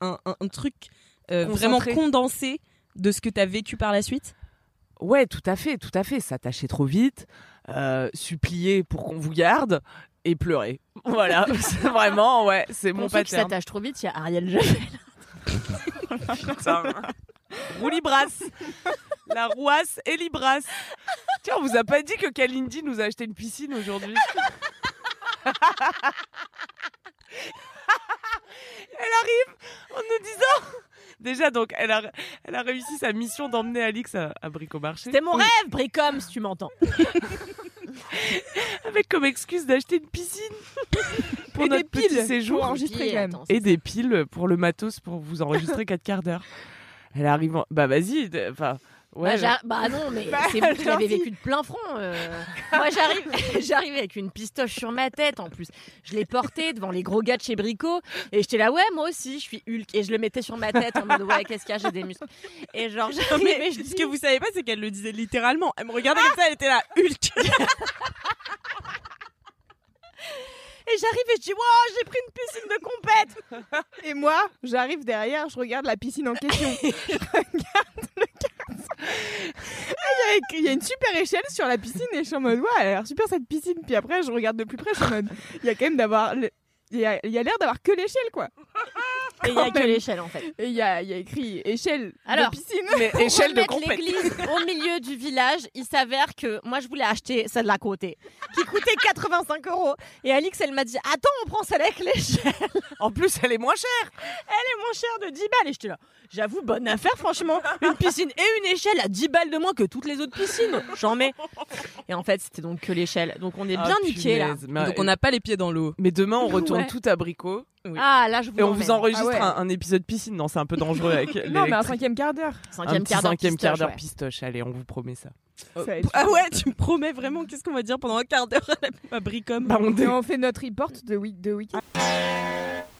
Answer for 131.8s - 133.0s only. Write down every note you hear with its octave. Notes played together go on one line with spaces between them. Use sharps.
F2 B3